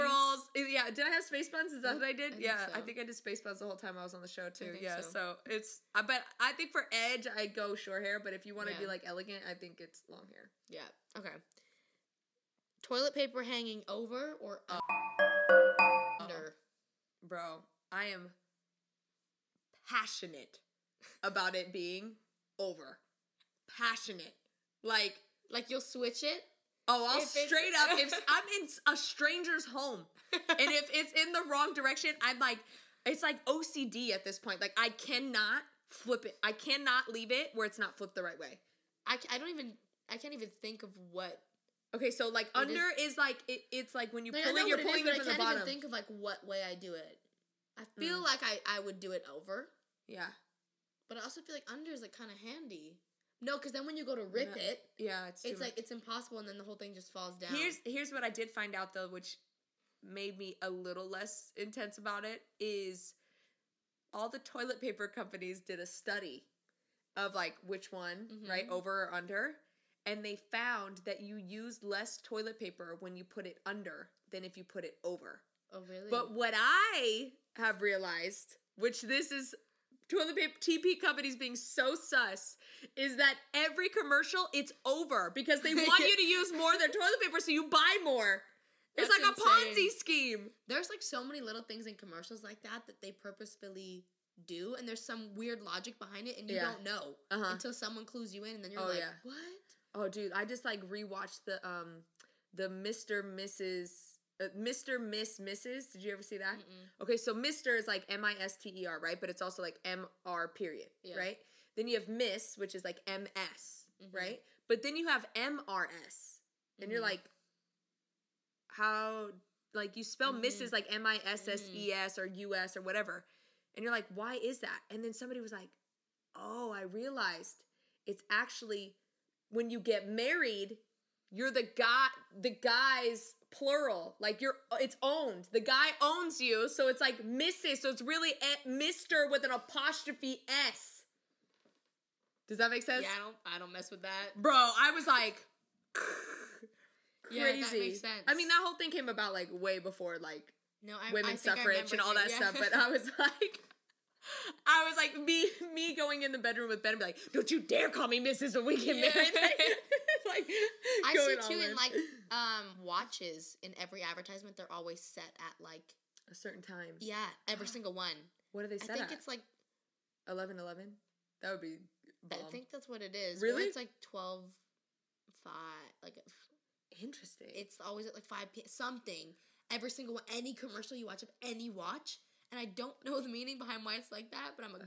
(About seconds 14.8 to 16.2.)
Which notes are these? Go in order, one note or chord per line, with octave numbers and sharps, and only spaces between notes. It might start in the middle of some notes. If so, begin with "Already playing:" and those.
Already playing: B5
A5
D5
C5
A5